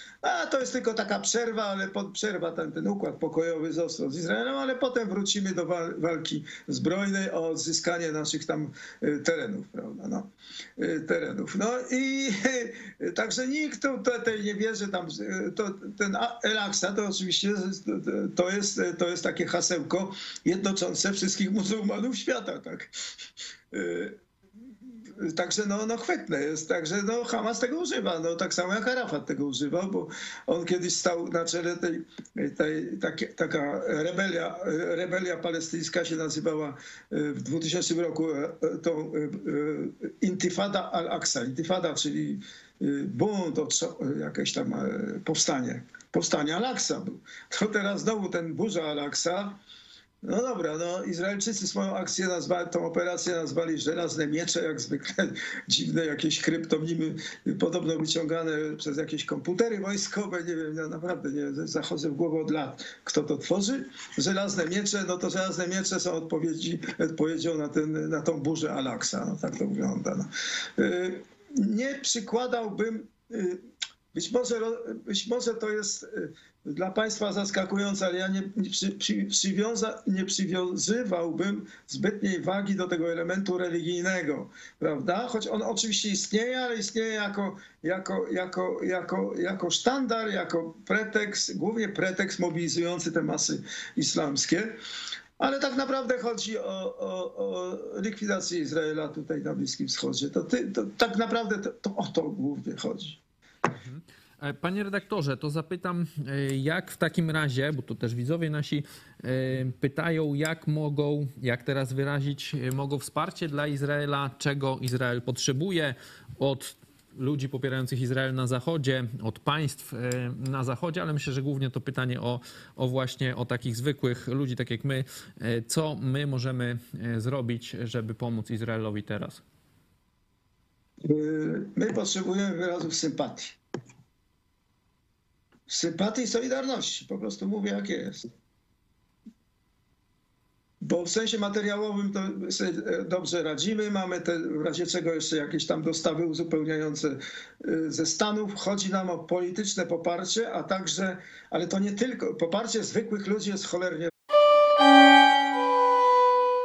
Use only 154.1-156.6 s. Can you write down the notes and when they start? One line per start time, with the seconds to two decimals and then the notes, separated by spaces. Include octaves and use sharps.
154.31 D5
154.79 C#4 G5
155.55 B4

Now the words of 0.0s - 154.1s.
a, to jest tylko taka przerwa, ale pod, przerwa ten, ten układ pokojowy z Oslo z Izraelem, ale potem wrócimy do walki zbrojnej o odzyskanie naszych tam terenów, prawda, no. Y, terenów. No i także nikt tutaj nie wierzy tam, y, to, ten El-Aqsa to oczywiście to jest, to jest takie hasełko jednoczące wszystkich muzułmanów świata, tak. Także no, no chwytne jest. Także no, Hamas tego używa. No, tak samo jak Arafat tego używał, bo on kiedyś stał na czele tej, tej taki, taka rebelia, rebelia palestyńska się nazywała e, w 2000 roku e, e, tą Intifada al-Aqsa. Intifada, czyli bunt, jakieś tam powstanie. Powstanie Al-Aqsa był. To teraz znowu ten burza Al-Aqsa no dobra, no Izraelczycy swoją akcję nazwali, tą operację nazwali żelazne miecze, jak zwykle dziwne jakieś kryptonimy, podobno wyciągane przez jakieś komputery wojskowe, nie wiem, ja naprawdę nie zachodzę w głowę od lat, kto to tworzy. Żelazne miecze, no to żelazne miecze są odpowiedzi, odpowiedzią na, ten, na tą burzę Alaksa, no tak to wygląda. No. Y, nie przykładałbym y, być może, być może to jest y, dla Państwa zaskakujące, ale ja nie, nie, przy, przywiąza, nie przywiązywałbym zbytniej wagi do tego elementu religijnego, prawda? Choć on oczywiście istnieje, ale istnieje jako, jako, jako, jako, jako sztandar, jako pretekst, głównie pretekst mobilizujący te masy islamskie. Ale tak naprawdę chodzi o, o, o likwidację Izraela tutaj na Bliskim Wschodzie. To, ty, to tak naprawdę to, to o to głównie chodzi. Mhm. E, panie redaktorze, to zapytam, e, jak w takim razie, bo to też widzowie nasi e, pytają, jak mogą, jak teraz wyrazić, mogą wsparcie dla Izraela, czego Izrael potrzebuje od ludzi popierających Izrael na zachodzie, od państw na zachodzie, ale myślę, że głównie to pytanie o, o właśnie o takich zwykłych ludzi, tak jak my, co my możemy zrobić, żeby pomóc Izraelowi teraz? My potrzebujemy wyrazów sympatii sympatii i solidarności. Po prostu mówię, jak jest. Bo w sensie materiałowym to sobie e, dobrze radzimy. Mamy te, w razie czego jeszcze jakieś tam dostawy uzupełniające e, ze Stanów. Chodzi nam o polityczne poparcie, a także, ale to nie tylko, poparcie zwykłych ludzi jest cholernie